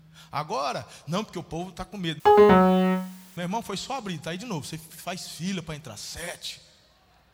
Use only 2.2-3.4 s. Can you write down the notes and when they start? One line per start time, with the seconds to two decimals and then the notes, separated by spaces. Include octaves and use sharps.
2.25 G#4
2.37 G#3
2.49 F#3